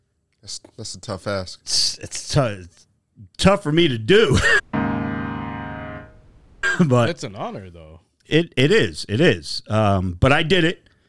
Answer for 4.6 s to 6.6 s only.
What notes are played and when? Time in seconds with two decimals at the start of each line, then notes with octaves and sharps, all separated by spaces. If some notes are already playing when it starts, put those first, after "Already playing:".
4.73 D#2 G#2 C#3